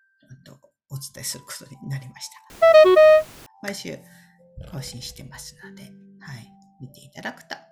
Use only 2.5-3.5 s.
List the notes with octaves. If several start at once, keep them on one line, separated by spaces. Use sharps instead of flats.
E5
D#5
F#4
D#5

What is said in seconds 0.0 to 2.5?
とお伝えすることになりました。